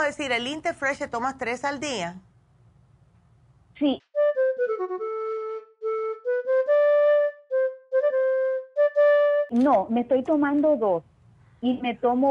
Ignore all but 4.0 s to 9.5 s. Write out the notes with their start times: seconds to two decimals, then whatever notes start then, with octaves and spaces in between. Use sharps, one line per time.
4.15 D5
4.36 C5
4.58 B4
4.68 A4
4.78 F#4
4.89 F#4
4.99 A4
5.83 A4
6.25 B4
6.46 C5
6.67 D5
7.51 C5
7.92 C5
8.02 D5
8.11 C5
8.77 D5
8.96 D5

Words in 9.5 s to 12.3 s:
no, me estoy tomando dos y me tomo